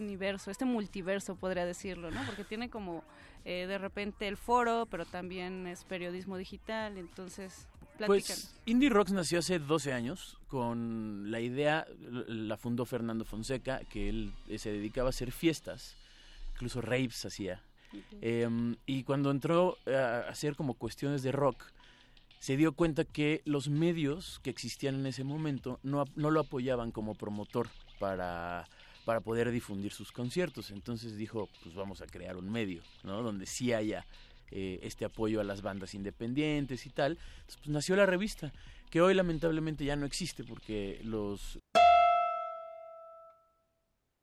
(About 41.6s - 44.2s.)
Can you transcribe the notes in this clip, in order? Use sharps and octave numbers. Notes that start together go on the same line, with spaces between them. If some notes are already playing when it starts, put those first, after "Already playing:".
E5 F5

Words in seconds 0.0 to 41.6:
universo, este multiverso, podría decirlo, ¿no? Porque tiene como eh, de repente el foro, pero también es periodismo digital, entonces... Pues Indie Rocks nació hace 12 años con la idea, la fundó Fernando Fonseca, que él eh, se dedicaba a hacer fiestas, incluso raves hacía. Em, y cuando entró a hacer como cuestiones de rock, se dio cuenta que los medios que existían en ese momento no, no lo apoyaban como promotor para, para poder difundir sus conciertos. Entonces dijo, pues vamos a crear un medio, ¿no? Donde sí haya eh, este apoyo a las bandas independientes y tal. Pues nació la revista, que hoy lamentablemente ya no existe porque los,